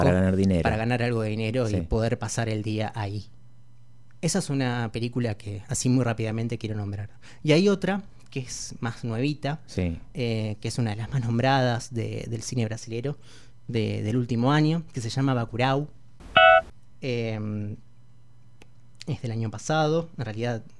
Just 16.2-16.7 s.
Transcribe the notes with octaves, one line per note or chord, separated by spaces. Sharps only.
E5 F#5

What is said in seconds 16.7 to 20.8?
Em, es del año pasado, en realidad